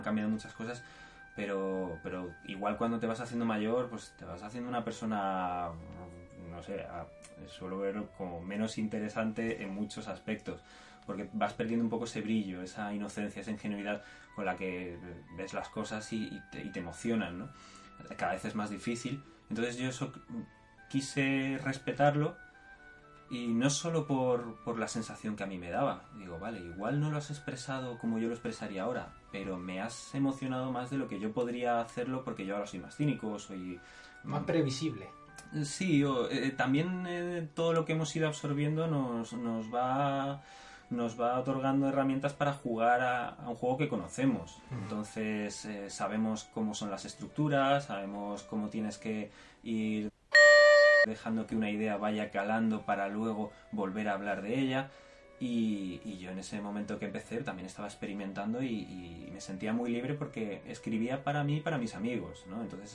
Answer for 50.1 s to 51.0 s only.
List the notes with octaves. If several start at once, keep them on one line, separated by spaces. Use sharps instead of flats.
D5 A#6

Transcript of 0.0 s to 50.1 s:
cambiando muchas cosas, pero, pero igual cuando te vas haciendo mayor, pues te vas haciendo una persona, no sé, a- suelo verlo como menos interesante en muchos aspectos, porque vas perdiendo un poco ese brillo, esa inocencia, esa ingenuidad con la que ves las cosas y, te, y te emocionan, ¿no? Cada vez es más difícil. Entonces yo eso quise respetarlo y no solo por, por la sensación que a mí me daba. Digo, vale, igual no lo has expresado como yo lo expresaría ahora, pero me has emocionado más de lo que yo podría hacerlo porque yo ahora soy más cínico, soy... Más previsible. Sí, o, eh, también eh, todo lo que hemos ido absorbiendo nos, nos va nos va otorgando herramientas para jugar a, a un juego que conocemos. Entonces eh, sabemos cómo son las estructuras, sabemos cómo tienes que ir